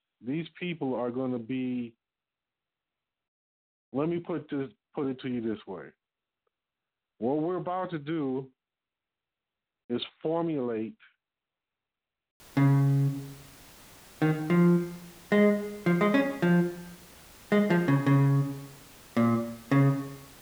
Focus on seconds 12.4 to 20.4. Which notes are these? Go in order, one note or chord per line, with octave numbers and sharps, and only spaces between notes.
C#3
D#3
F3
G#3
F3
G#3
C#4
F3
G#3
F3
C#3
C#3
A#2
C#3